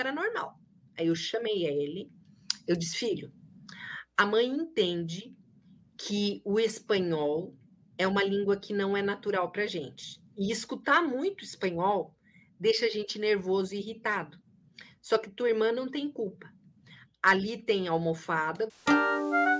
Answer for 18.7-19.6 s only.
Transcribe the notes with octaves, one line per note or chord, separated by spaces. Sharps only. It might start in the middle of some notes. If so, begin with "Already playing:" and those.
D4 G4 A#4
F5
F#5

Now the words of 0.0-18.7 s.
era normal. Aí eu chamei ele, Eu disse, filho, a mãe entende que o espanhol é uma língua que não é natural para gente. E escutar muito espanhol deixa a gente nervoso e irritado. Só que tua irmã não tem culpa. Ali tem almofada,